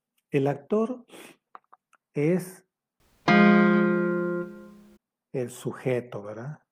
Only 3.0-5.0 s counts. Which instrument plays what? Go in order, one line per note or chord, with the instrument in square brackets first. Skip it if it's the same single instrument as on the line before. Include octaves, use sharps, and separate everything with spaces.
[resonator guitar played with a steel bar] F3 [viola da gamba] G#3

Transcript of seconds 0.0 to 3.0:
El actor es